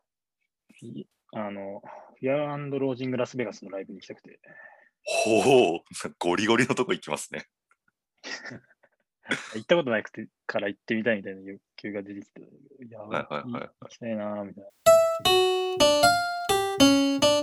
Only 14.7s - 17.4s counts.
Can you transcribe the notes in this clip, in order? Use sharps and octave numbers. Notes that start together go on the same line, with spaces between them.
E5
F#4
D4
F5
G4
C#4
D4